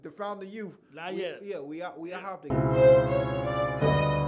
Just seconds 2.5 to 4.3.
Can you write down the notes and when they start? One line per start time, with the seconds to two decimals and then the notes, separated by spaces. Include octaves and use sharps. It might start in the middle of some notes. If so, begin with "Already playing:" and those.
Already playing: C#2 B2 G#3 C4 E4
2.72 C5
3.08 C#5
3.44 D5
3.81 D2 D3 G3 B3 D#5